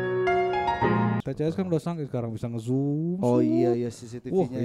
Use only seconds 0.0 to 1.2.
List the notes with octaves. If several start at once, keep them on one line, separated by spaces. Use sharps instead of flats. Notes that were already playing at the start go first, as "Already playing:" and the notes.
Already playing: B2 F#3 C#5
F5
G#5
A#5
A#2 F3 G#3 A#5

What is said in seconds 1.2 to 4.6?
ATCS kan udah sanggih sekarang bisa ngezoom. oh zoom. iya iya Wah CCTV-nya ya.